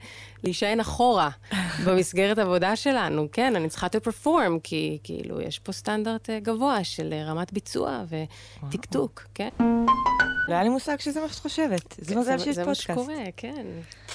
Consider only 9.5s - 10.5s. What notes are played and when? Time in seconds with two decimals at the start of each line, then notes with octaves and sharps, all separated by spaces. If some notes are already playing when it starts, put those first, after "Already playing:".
9.60 A#3
9.88 C6
10.06 B5
10.20 F#6